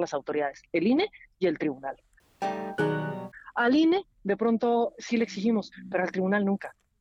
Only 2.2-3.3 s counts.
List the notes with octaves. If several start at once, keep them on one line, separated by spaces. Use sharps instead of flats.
G3 A3 D#4 G5
B2 D#3 F#3 G3 G#4 F#6